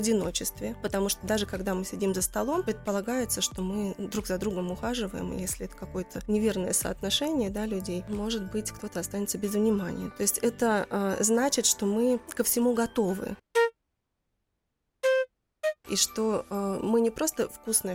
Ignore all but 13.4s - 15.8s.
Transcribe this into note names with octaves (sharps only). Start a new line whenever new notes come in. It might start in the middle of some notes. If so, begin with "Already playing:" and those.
A#4
C5
D#5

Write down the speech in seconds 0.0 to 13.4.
одиночестве? Потому что даже когда мы сидим за столом, предполагается, что мы друг за другом ухаживаем, и если это какое-то неверное соотношение да, людей, может быть, кто-то останется без внимания. То есть это э, значит, что мы ко всему готовы,